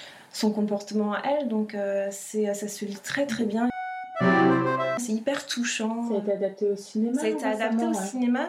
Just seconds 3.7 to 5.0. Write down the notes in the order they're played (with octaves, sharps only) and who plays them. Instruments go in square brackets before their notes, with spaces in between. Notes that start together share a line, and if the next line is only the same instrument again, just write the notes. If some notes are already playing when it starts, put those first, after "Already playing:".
Already playing: [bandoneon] F#5
E5
[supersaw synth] C3 F#3 C4 E4 G4 [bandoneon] D5
[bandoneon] C5
C5
E5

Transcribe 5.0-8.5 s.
C'est hyper touchant. Ça a été adapté au cinéma. Ça a été adapté au cinéma.